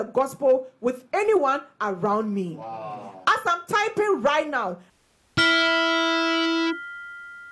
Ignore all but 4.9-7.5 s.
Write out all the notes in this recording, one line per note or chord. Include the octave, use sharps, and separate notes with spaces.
E4 F6 B6 G7